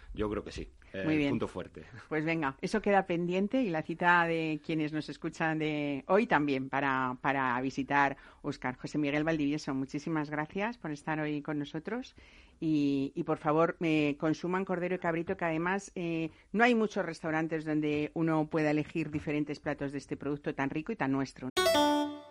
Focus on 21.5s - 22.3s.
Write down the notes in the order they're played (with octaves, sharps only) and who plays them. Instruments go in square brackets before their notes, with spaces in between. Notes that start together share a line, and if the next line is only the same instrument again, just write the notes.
[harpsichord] F#4
E5
D4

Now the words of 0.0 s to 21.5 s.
Yo creo que sí. Muy bien. punto fuerte. Pues venga, eso queda pendiente y la cita de quienes nos escuchan de hoy también para, para visitar Oscar. José Miguel Valdivieso, muchísimas gracias por estar hoy con nosotros y, y por favor eh, consuman cordero y cabrito que además eh, no hay muchos restaurantes donde uno pueda elegir diferentes platos de este producto tan rico y tan nuestro,